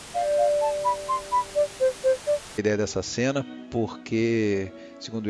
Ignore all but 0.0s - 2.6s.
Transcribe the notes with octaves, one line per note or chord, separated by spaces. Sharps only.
G3 F5
F5
A5
B5
C6
B5
D5
C5
A3 C5
D5